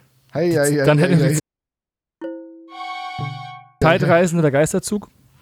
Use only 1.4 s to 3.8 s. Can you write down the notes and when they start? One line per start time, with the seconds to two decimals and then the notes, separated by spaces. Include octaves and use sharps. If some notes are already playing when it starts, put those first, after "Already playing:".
2.21 E4 C5
2.72 F#5 G5 C#6
3.19 B2 D3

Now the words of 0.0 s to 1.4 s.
Hei, hei, Dann hätten hei, wir die hei.